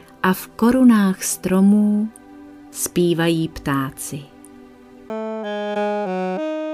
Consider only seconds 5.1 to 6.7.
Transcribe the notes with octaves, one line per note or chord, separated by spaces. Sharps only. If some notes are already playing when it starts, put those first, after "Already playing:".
Already playing: A3
G#3
G#3
F#3
D#4